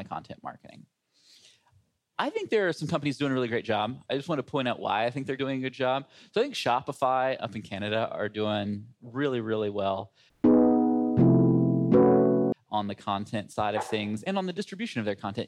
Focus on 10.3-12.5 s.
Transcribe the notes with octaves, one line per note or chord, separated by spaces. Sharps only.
B3 D#4 G#4
C3 F3 A3 C4 E4
A3 C#4 F#4 B4